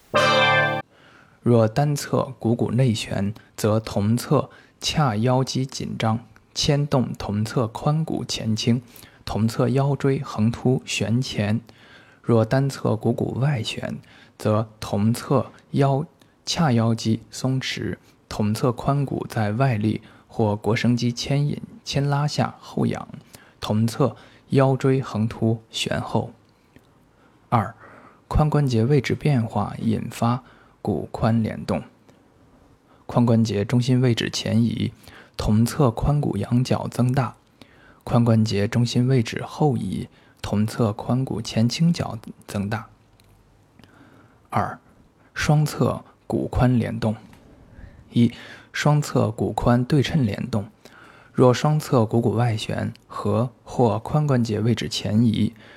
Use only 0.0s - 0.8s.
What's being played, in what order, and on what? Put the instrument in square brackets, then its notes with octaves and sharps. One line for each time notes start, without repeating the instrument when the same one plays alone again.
[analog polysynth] A2 D3 C5 D5 G5 D6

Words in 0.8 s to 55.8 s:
若单侧股骨内旋，则同侧髂腰肌紧张，牵动同侧髋骨前倾，同侧腰椎横突旋前；若单侧股骨外旋，则同侧腰。髂腰肌松弛，同侧髋骨在外力或腘绳肌牵引、牵拉下后仰，同侧腰椎横突旋后。二、髋关节位置变化引发骨髋联动。髋关节中心位置前移，同侧髋骨仰角增大，髋关节中心位置后移，同侧髋骨前倾角增大。二、双侧骨髋联动。一、双侧骨髋对称联动。若双侧股骨外旋和或髋关节位置前移，